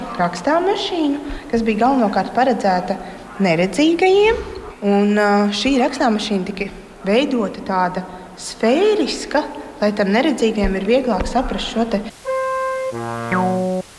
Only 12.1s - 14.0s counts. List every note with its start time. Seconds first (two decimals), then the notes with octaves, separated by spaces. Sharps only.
12.26 C5
12.92 A#2
13.32 F#3